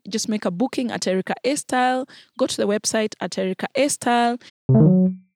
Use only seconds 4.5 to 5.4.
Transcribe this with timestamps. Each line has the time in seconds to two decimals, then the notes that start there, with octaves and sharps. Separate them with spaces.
4.69 C3
4.75 A3
4.80 D#3
4.86 F#3